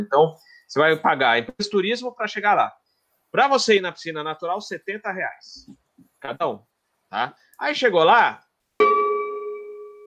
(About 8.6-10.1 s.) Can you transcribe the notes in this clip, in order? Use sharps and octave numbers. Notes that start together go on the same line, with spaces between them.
G#4